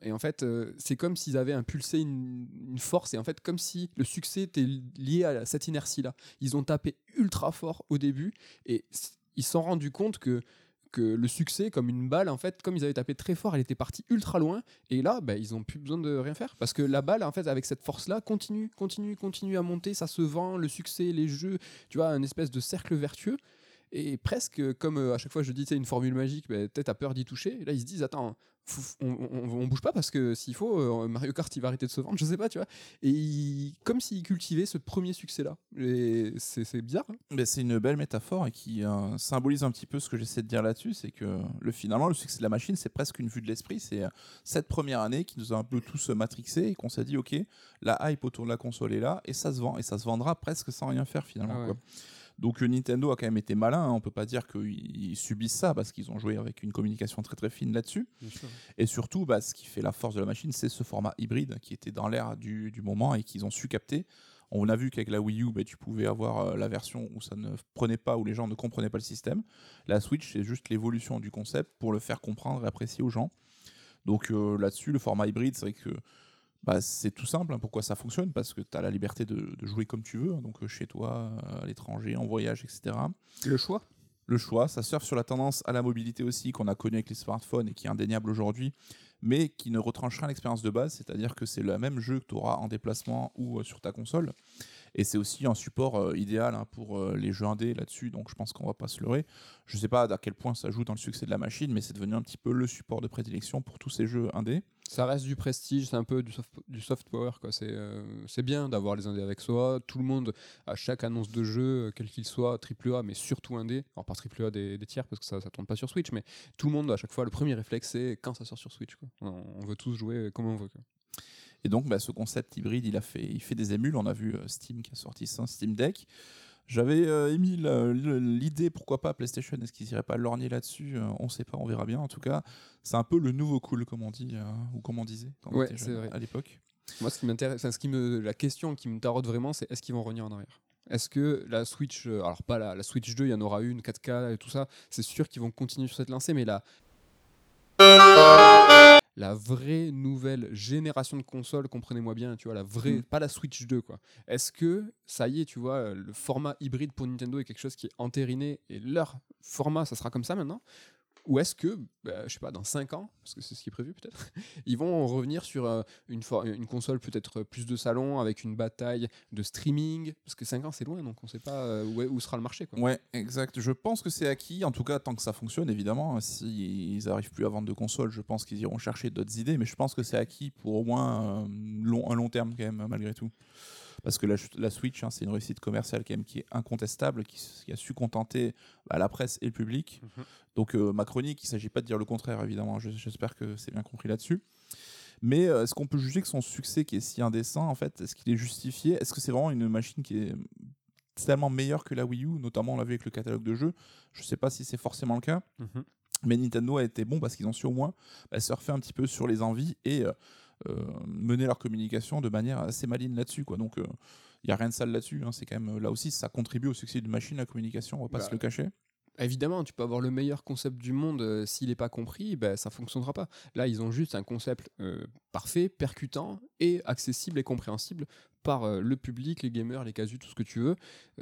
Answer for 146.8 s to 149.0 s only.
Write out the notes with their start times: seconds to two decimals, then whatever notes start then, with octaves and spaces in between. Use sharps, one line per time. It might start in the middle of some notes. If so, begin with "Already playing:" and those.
147.79 G3
147.99 G4
148.16 D#3
148.38 G#4
148.69 D4